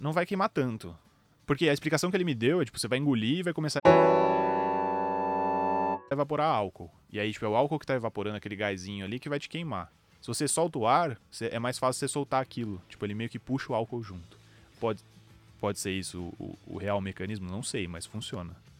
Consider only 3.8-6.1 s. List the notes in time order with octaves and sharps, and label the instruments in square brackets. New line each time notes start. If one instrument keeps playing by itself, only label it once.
[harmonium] F#2 G3 A5 [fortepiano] E3 [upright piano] F#4 B4 C#5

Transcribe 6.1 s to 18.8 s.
a evaporar álcool. E aí, tipo, é o álcool que tá evaporando aquele gásinho ali que vai te queimar. Se você solta o ar, você- é mais fácil você soltar aquilo. Tipo, ele meio que puxa o álcool junto. Pode, pode ser isso o, o real mecanismo? Não sei, mas funciona.